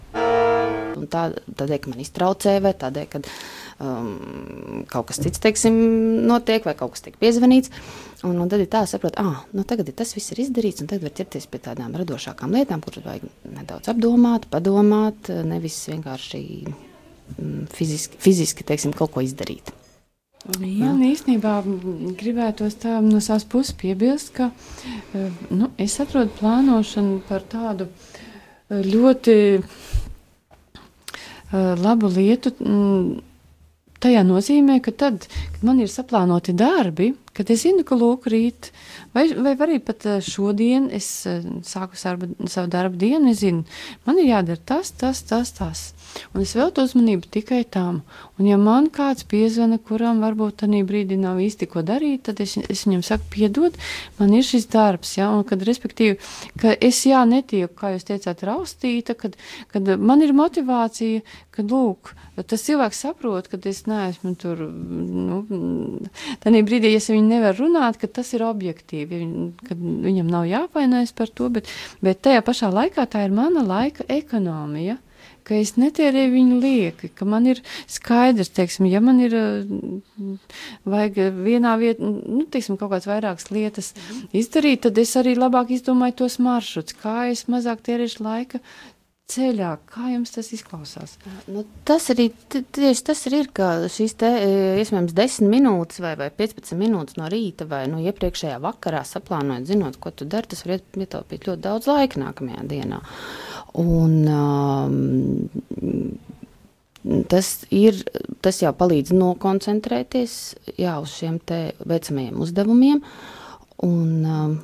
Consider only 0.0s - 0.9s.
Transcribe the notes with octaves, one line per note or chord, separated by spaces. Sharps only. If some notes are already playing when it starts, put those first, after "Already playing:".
A2 A#3